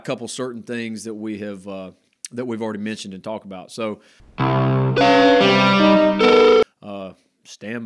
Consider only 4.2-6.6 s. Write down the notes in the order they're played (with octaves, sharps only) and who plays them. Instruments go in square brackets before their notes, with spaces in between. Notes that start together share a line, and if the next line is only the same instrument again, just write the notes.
[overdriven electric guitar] C2
[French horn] C#4 [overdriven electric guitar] B4 F5
[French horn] C3 [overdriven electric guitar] G3
[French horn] D#4
[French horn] B3 [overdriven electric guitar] A4 A#4